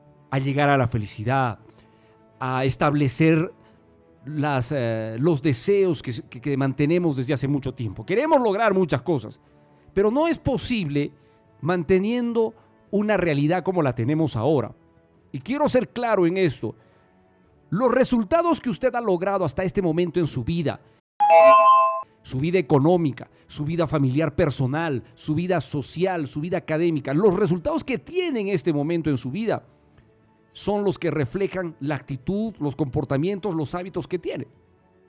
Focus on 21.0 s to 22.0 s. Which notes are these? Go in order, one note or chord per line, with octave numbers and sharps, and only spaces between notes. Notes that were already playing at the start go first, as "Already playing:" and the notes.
G#5
E5
C6